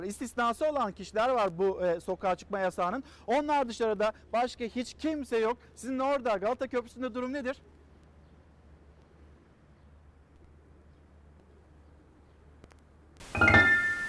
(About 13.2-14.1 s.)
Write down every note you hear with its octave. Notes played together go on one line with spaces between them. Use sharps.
D#7
F6
C7
A6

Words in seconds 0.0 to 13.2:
İstisnası olan kişiler var bu e, sokağa çıkma yasağının. Onlar dışarıda başka hiç kimse yok. Sizin orada Galata Köprüsü'nde durum nedir?